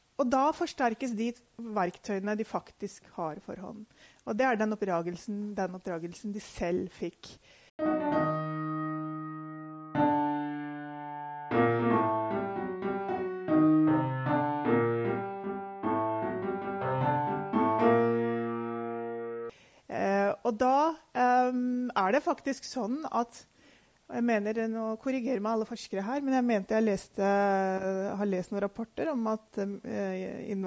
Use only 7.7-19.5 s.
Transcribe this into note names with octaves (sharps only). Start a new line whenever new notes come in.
D#4
F#3 F#4
D4
D#3 D#4
D3 D4
A#2 A#3
A#3
A2 A3
G3
F#3
G3
F#3 F#4
D#3 D#4
C3 C4
D3 D4
A#2 A#3
G3
G3
A2 A3
F#3
G3
G3
C3 C4
D3 D4
G3
A2 A3
A#2 A#3